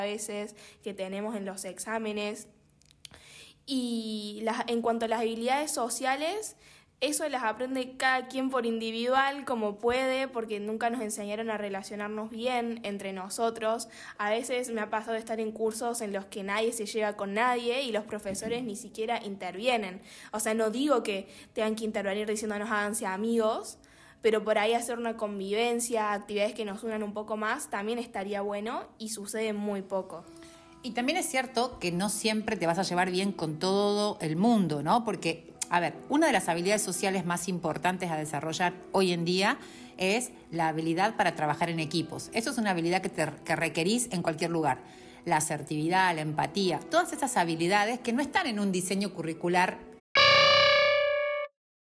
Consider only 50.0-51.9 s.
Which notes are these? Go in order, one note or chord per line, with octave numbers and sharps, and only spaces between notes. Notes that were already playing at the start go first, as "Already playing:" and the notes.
C#5 D5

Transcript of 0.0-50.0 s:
veces que tenemos en los exámenes. Y en cuanto a las habilidades sociales, eso las aprende cada quien por individual como puede, porque nunca nos enseñaron a relacionarnos bien entre nosotros. A veces me ha pasado de estar en cursos en los que nadie se lleva con nadie y los profesores ni siquiera intervienen. O sea, no digo que tengan que intervenir diciéndonos háganse amigos, pero por ahí hacer una convivencia, actividades que nos unan un poco más, también estaría bueno y sucede muy poco. Y también es cierto que no siempre te vas a llevar bien con todo el mundo, ¿no? Porque a ver, una de las habilidades sociales más importantes a desarrollar hoy en día es la habilidad para trabajar en equipos. Eso es una habilidad que, te, requerís en cualquier lugar. La asertividad, la empatía, todas esas habilidades que no están en un diseño curricular